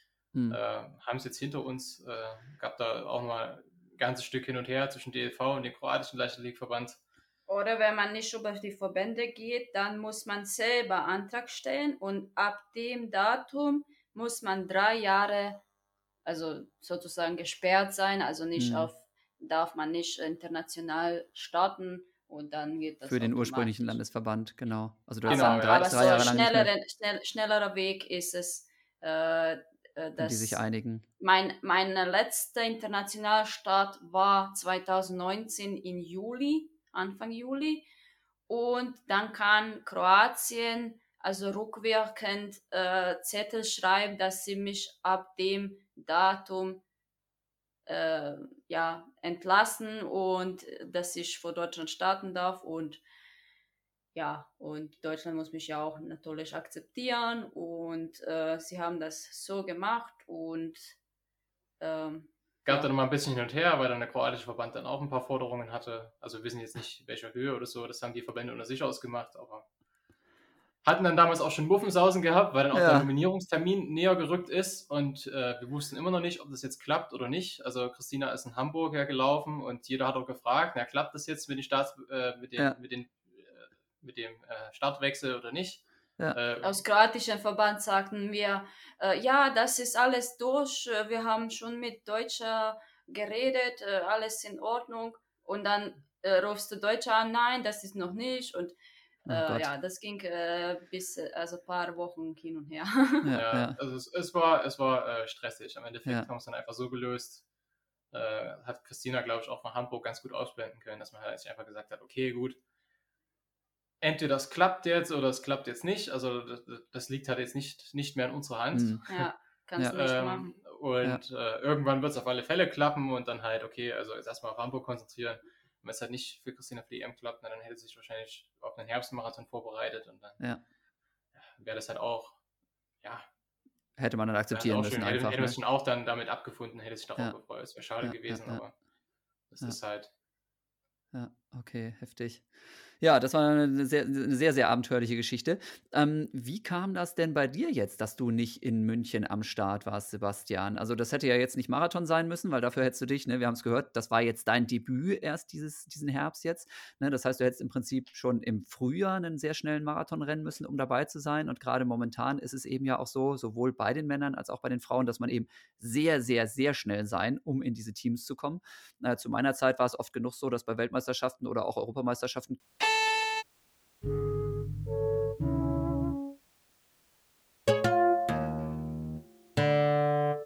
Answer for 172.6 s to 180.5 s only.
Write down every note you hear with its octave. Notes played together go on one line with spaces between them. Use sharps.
A4
G#1 D3 G#4
A4 C#5
D2 C3 D#3 C#4 E4
G#4 C#5
F4
D#2
D3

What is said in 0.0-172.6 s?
Hm. Äh, haben es jetzt hinter uns. Äh, gab da auch mal ganzes Stück hin und her zwischen DLV und dem kroatischen Leichtathletikverband. Oder wenn man nicht über die Verbände geht, dann muss man selber Antrag stellen und ab dem Datum muss man drei Jahre, also sozusagen gesperrt sein, also nicht Mhm. auf, darf man nicht international starten und dann geht das Für den ursprünglichen Landesverband, genau. Also du hast Genau, dann ja. drei, Aber drei so Jahre lang schnellere, schnell, schnellerer Weg ist es, äh, dass die sich einigen. mein, mein letzter Internationalstart war 2019 in Juli, Anfang Juli. Und dann kann Kroatien also rückwirkend äh, Zettel schreiben, dass sie mich ab dem Datum äh, ja, entlassen und äh, dass ich vor Deutschland starten darf und ja, und Deutschland muss mich ja auch natürlich akzeptieren und äh, sie haben das so gemacht und ähm, Gab Ja. dann mal ein bisschen hin und her, weil dann der kroatische Verband dann auch ein paar Forderungen hatte. Also wir wissen jetzt nicht, welcher Höhe oder so, das haben die Verbände unter sich ausgemacht, aber hatten dann damals auch schon Muffensausen gehabt, weil dann auch Ja. der Nominierungstermin näher gerückt ist und äh, wir wussten immer noch nicht, ob das jetzt klappt oder nicht. Also Christina ist in Hamburg ja gelaufen und jeder hat auch gefragt, na klappt das jetzt mit den Staats, äh, mit den, Ja. mit den, mit dem äh, Startwechsel oder nicht? Ja. Äh, aus kroatischen Verband sagten wir, äh, ja, das ist alles durch, äh, wir haben schon mit Deutscher geredet, äh, alles in Ordnung. Und dann äh, rufst du Deutscher an, nein, das ist noch nicht. Und Oh äh, ja, das ging äh, bis äh, also paar Wochen hin und her. Ja, Ja, also es, es war, es war äh, stressig. Am Endeffekt Ja. haben wir es dann einfach so gelöst. Äh, hat Christina, glaube ich, auch von Hamburg ganz gut ausblenden können, dass man halt sich einfach gesagt hat, okay, gut, entweder das klappt jetzt oder es klappt jetzt nicht. Also das, das liegt halt jetzt nicht, nicht mehr in unserer Hand. Hm. ja, kannst Ja. du nicht Ähm, machen. und äh, irgendwann wird es auf alle Fälle klappen und dann halt, okay, also jetzt erstmal auf Hamburg konzentrieren. Wenn es halt nicht für Christina für die EM klappt, dann hätte sie sich wahrscheinlich auf einen Herbstmarathon vorbereitet und dann Ja. wäre das halt auch, ja, Hätte man dann akzeptieren auch müssen schön, hätte, einfach. hätte Ne? man sich auch dann damit abgefunden, hätte sich Ja. darauf gefreut. Es wäre schade Ja, gewesen, ja, ja. aber das Ja. ist halt. Ja, okay, heftig. Ja, das war eine sehr, eine sehr, sehr abenteuerliche Geschichte. Ähm, wie kam das denn bei dir jetzt, dass du nicht in München am Start warst, Sebastian? Also das hätte ja jetzt nicht Marathon sein müssen, weil dafür hättest du dich, ne, wir haben es gehört, das war jetzt dein Debüt erst dieses, diesen Herbst jetzt. Ne, das heißt, du hättest im Prinzip schon im Frühjahr einen sehr schnellen Marathon rennen müssen, um dabei zu sein. Und gerade momentan ist es eben ja auch so, sowohl bei den Männern als auch bei den Frauen, dass man eben sehr, sehr, sehr schnell sein, um in diese Teams zu kommen. Äh, zu meiner Zeit war es oft genug so, dass bei Weltmeisterschaften oder auch Europameisterschaften